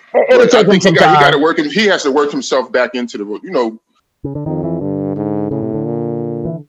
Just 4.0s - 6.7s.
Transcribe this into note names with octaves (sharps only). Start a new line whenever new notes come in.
C#3
D3
F2 D#3
E3
G2 D3
G#2
A2 C#3
C3
D3
A#2
E3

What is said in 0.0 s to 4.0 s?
It'll I think he got, he got to work him. He has to work himself back into the you know